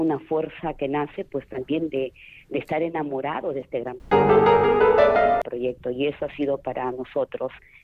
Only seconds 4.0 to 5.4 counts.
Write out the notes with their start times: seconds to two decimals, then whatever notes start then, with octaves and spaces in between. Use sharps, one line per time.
4.11 G2 D3 G3 G#4 A#4
4.29 G4 A4
4.46 G#4 A#4
4.64 G#4 A#4
4.81 A4 B4
4.98 D5 E5
5.15 D#5 F5